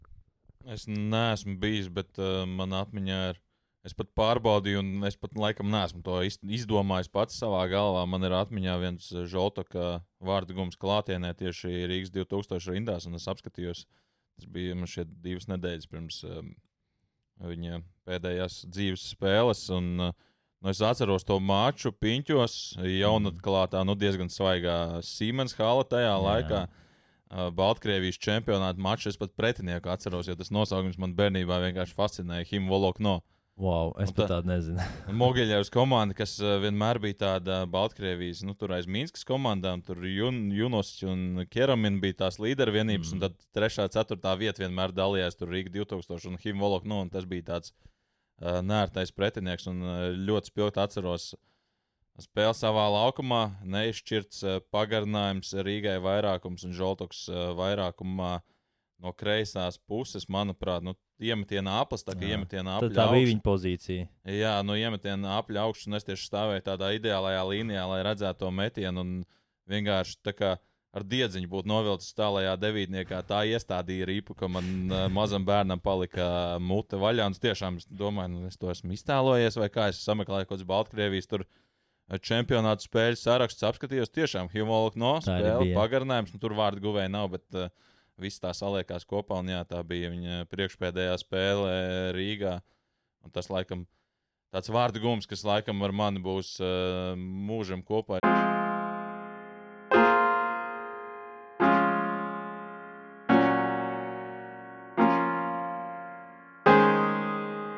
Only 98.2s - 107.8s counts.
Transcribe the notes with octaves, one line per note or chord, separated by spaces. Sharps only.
F3 G#3 C4 F4 C5
A#3 F4 G#4 C5
F3 G#3 C#4 F4
A#2 F#3 C#4 F#4
F3 A#3 C#4 F4
D#3 G#3 C#4 G#4 C5